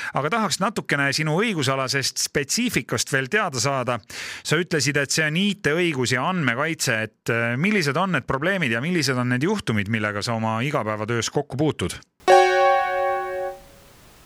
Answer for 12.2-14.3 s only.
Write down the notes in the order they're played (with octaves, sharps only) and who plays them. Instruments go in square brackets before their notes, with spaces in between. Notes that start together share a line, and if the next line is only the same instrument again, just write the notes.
[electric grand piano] F#4 C#5 G5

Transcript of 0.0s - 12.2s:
aga tahaks natukene sinu õigusalasest spetsiifikast veel teada saada. sa ütlesid, et see on IT-õigus ja andmekaitse, et äh, millised on need probleemid ja millised on need juhtumid, millega sa oma igapäevatöös kokku puutud?